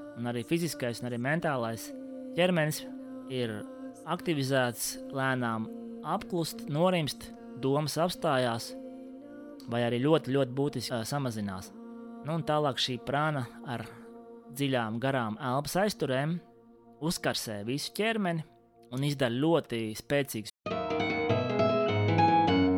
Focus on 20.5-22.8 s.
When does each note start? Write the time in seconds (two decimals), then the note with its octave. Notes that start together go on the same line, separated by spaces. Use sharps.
20.66 D#5
20.70 D#2 E5
20.90 D#3
21.00 F#5
21.10 D#2
21.29 B2 E5
21.49 G#3
21.59 E5
21.69 G#3
21.88 G#2 F#5
22.08 E3
22.18 G#5
22.28 G#2
22.47 F#2 F#5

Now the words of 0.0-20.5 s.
un arī fiziskais, un arī mentālais ķermenis ir aktivizēts, lēnām apklust, norimst, domas apstājās, vai arī ļoti, ļoti būtiski samazinās. Nu, tālāk šī prāna ar dziļām, garām elpas aizturēm uzkarsē visu ķermeni, un izdara ļoti spēcīgu